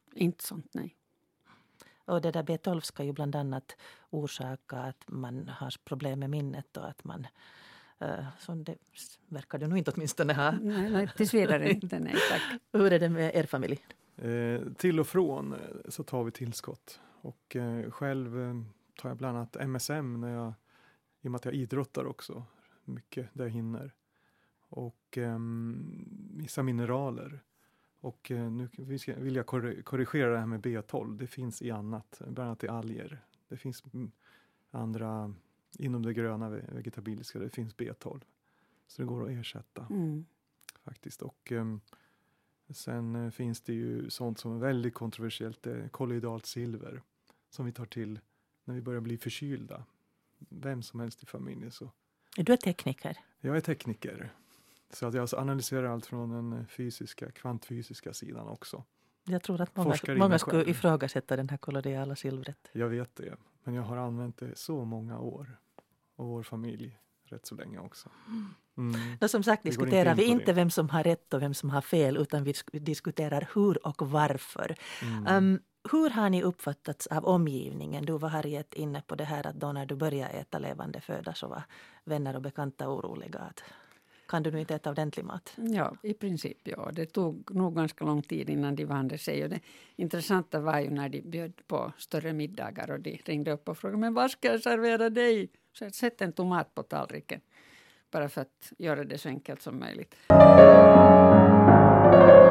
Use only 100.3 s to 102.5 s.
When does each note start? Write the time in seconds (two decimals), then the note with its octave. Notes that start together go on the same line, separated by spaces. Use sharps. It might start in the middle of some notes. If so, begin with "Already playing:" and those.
Already playing: F#2 D#3 D#5 E5
100.40 D5
100.58 G#3 C#5
100.95 F#2
101.31 G#2
101.68 G#1
102.04 F3 D5
102.12 C#5
102.21 C5
102.28 C#5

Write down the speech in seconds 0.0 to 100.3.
Inte sånt, nej. Och det där B12 ska ju bland annat orsaka att man har problem med minnet och att man Uh, så det verkar du nog inte åtminstone ha. Nej, nej tills vidare inte. Nej, tack. Hur är det med er familj? Eh, till och från eh, så tar vi tillskott. Och eh, själv eh, tar jag bland annat MSM när jag, i och med att jag idrottar också, mycket där jag hinner. Och um, vissa mineraler. Och uh, nu vill jag korrigera det här med B12. Det finns i annat, bland annat i alger. Det finns andra inom det gröna vegetabiliska, det finns B12. Så det går att ersätta. Mm. Faktiskt. Och um, Sen uh, finns det ju sånt som är väldigt kontroversiellt, det är kolloidalt silver. Som vi tar till när vi börjar bli förkylda. Vem som helst i familjen. Så. Är du tekniker? Jag är tekniker. Så att jag analyserar allt från den fysiska, kvantfysiska sidan också. Jag tror att många, många skulle ifrågasätta den här kolloidala silvret. Jag vet det, men jag har använt det så många år. Och vår familj rätt så länge också. Mm. Då som sagt diskuterar vi inte vem som har rätt och vem som har fel utan vi diskuterar hur och varför. Mm. Um, hur har ni uppfattats av omgivningen? Du var Harriet inne på det här att då när du började äta levande föda så var vänner och bekanta oroliga. Att kan du nu inte äta ordentlig mat? Ja, i princip ja. Det tog nog ganska lång tid innan de vande sig. Och det intressanta var ju när de bjöd på större middagar och de ringde upp och frågade men vad ska jag servera dig? Så sätt en tomat på tallriken. Bara för att göra det så enkelt som möjligt.